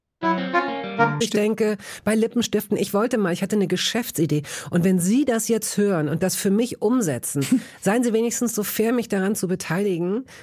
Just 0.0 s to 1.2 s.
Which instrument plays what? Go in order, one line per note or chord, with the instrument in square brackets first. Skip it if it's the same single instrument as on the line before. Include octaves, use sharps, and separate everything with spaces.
[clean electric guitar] F#3 [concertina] E4
[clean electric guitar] C4
[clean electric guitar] C#4 [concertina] F4
[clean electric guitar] A#3
G3
[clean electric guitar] D3 [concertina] A#3 A#4